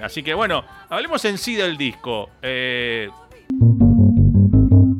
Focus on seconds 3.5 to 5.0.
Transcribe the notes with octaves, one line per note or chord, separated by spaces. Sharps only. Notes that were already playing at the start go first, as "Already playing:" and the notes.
Already playing: C4
A#2
G1 A#3
G2
G1
G2
G#1 C4
G2 C4